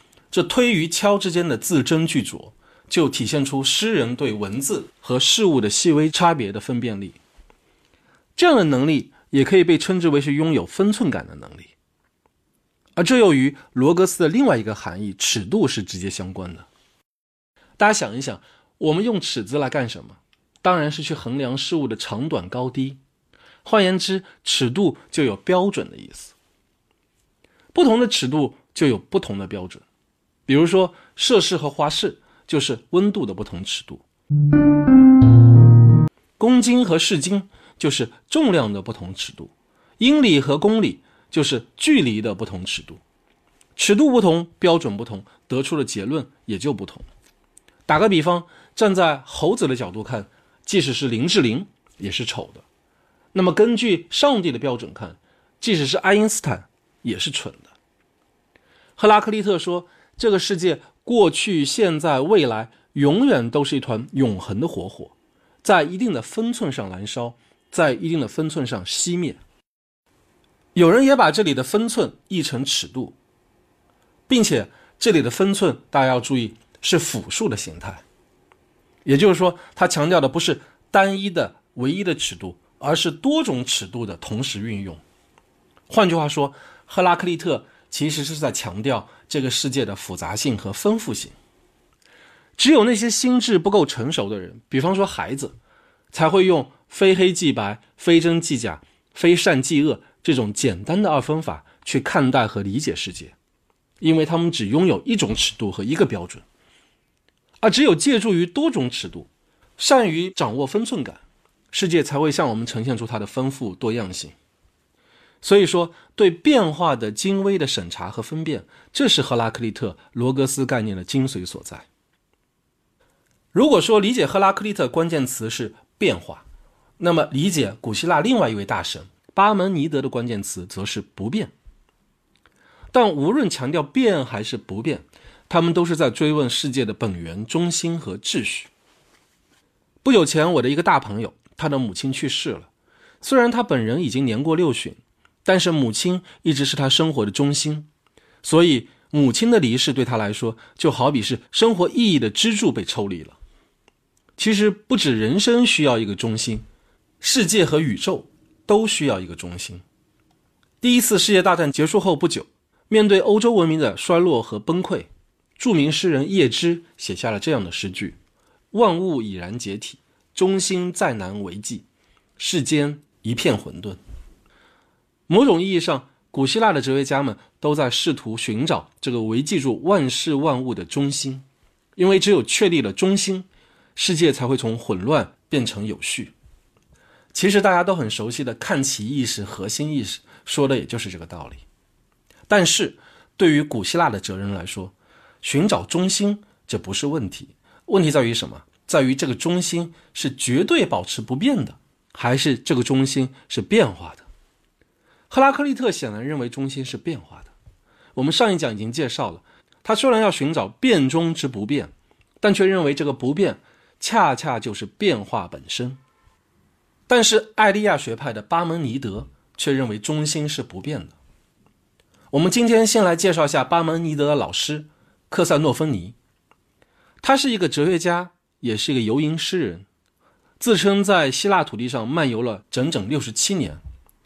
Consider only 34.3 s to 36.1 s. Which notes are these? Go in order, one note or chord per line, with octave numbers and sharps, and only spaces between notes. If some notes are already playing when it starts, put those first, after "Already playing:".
Already playing: D3
D4
C4
A#2
D#3
D#3